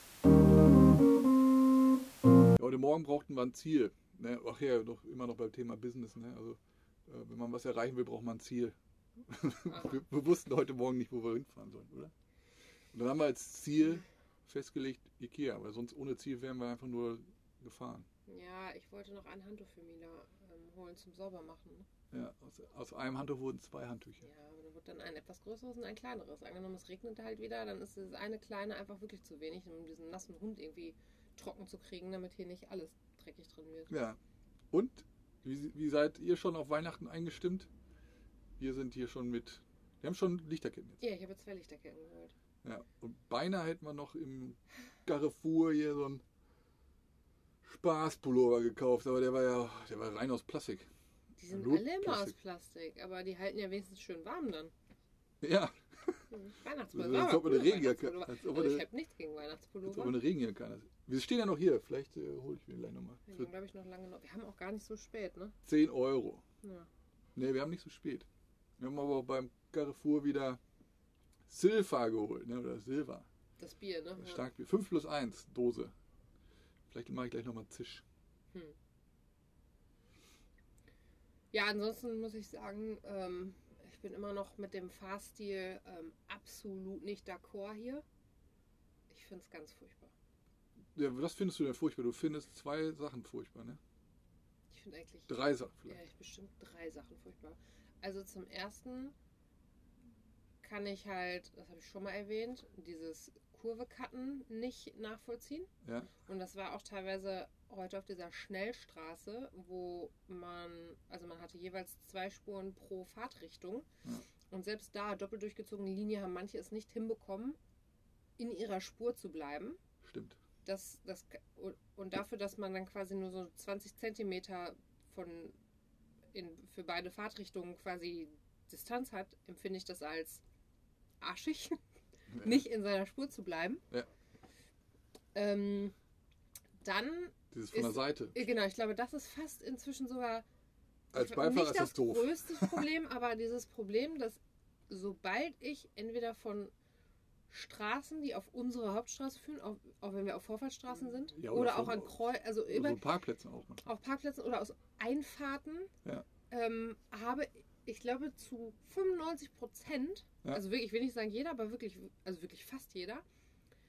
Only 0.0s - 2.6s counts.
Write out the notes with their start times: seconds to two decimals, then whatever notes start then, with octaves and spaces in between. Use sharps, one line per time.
0.24 D#2 D#3 G3 A#3 C#4
0.49 A#3
0.58 D#4
0.66 C#4
0.74 C4
0.99 A#3 C#4
1.24 C4
2.24 A#2 F3 C4